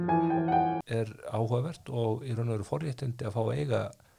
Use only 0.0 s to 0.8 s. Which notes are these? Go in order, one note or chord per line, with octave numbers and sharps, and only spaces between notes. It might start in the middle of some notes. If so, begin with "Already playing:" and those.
Already playing: F3
E3 G#5
G5
E3
F#5
G5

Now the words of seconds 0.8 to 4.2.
er áhugavert og í raun og veru forréttindi að fá að eiga